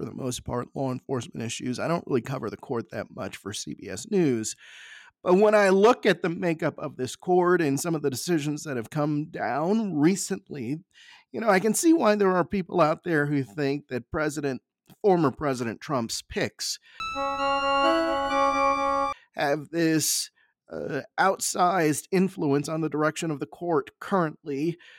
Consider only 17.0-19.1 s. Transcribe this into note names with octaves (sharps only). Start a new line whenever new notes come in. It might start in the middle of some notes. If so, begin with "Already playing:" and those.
Already playing: E6
C#4
C#4 F6
C#4
E4 F#6
C#4
C#4 D6
C#4
C#4